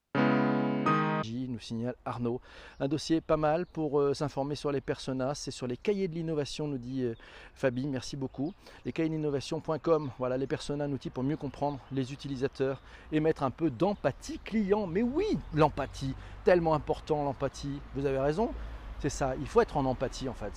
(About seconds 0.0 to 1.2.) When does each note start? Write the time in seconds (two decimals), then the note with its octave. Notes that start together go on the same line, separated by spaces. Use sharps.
0.15 C#3 G#3 B3 E4
0.86 D#3 G#3 D#4 D#6